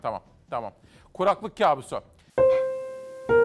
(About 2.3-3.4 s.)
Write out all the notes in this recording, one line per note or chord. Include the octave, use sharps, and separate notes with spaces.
C5
A#4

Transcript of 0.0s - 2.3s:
Tamam. Tamam. Kuraklık kabusu.